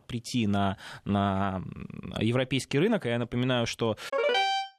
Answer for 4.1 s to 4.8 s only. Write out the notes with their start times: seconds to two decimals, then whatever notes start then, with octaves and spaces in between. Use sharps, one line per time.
4.13 C#5
4.18 A#4
4.23 D5
4.29 B4
4.34 G5